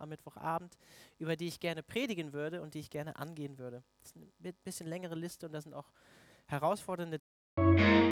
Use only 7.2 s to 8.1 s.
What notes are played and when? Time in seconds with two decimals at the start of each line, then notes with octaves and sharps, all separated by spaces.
7.58 F#2 E4 C#5
7.78 G#2 A#3 E4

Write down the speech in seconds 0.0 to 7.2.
am Mittwochabend, über die ich gerne predigen würde und die ich gerne angehen würde. Das ist eine bisschen längere Liste und da sind auch herausfordernde